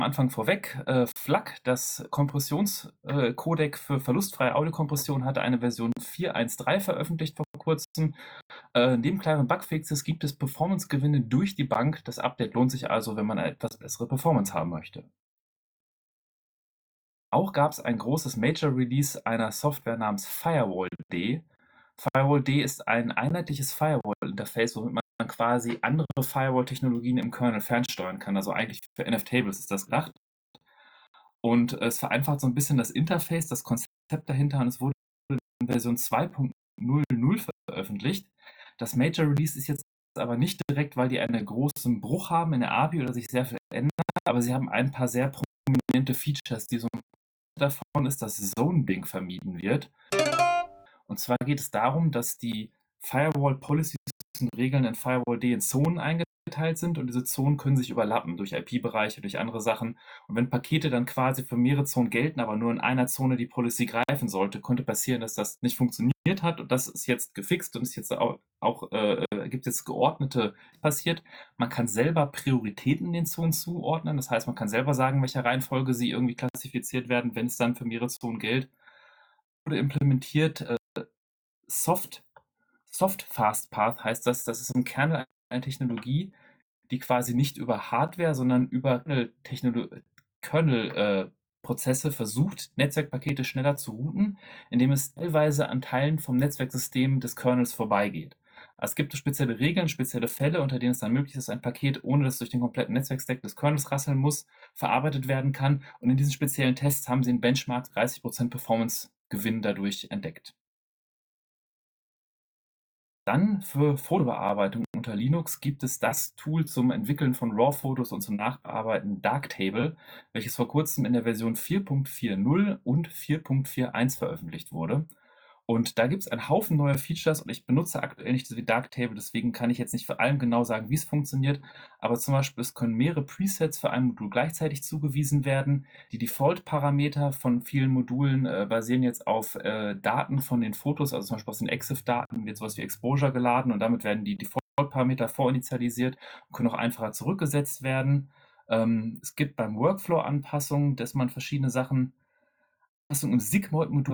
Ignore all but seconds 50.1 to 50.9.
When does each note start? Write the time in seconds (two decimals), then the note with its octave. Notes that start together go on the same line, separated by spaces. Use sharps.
50.12 G3
50.19 D#4
50.26 D4
50.32 E4
50.39 F4